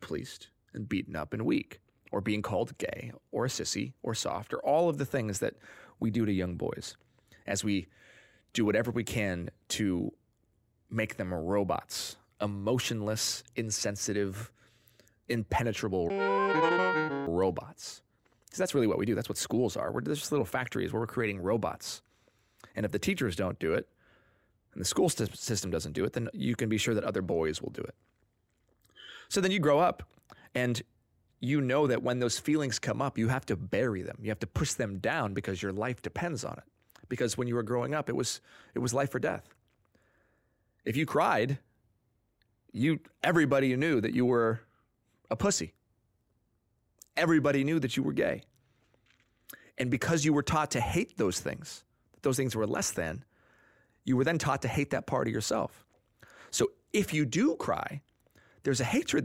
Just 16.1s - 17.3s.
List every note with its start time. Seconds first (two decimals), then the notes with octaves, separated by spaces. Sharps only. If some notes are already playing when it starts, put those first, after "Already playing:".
Already playing: G3
16.19 A#4
16.29 B4
16.38 C5
16.48 A#4
16.54 D#3 B4
16.61 E3
16.65 A#4
16.70 F3
16.78 F#3
16.94 D#3
17.09 C#3